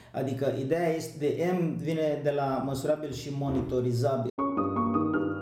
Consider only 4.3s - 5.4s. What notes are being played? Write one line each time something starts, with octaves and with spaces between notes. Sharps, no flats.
C#4 C#6
G2 D#6
A#3 C#6
D#3 D#6
G2 F6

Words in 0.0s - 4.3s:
Adică ideea este de M vine de la măsurabil și monitorizabil.